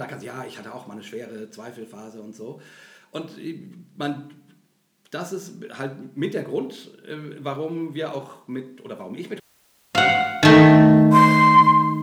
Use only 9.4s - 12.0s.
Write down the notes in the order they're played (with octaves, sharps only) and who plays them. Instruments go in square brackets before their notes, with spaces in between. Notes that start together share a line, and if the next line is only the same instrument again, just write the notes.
[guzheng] F5 F#5
D#3 A3
[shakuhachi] C6